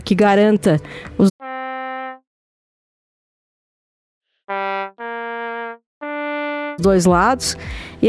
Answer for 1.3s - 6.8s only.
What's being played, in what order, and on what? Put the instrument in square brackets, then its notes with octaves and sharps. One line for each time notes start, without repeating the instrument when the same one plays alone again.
[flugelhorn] C4
G3
A#3
D4